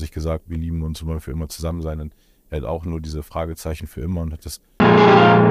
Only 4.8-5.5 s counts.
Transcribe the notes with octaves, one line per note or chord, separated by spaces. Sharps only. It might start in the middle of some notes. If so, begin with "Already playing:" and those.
Already playing: A#2 F3 G#3
G#4
G4
F4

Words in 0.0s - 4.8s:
sich gesagt, wir lieben uns wollen für immer zusammen sein. Und er hat auch nur diese Fragezeichen für immer und hat das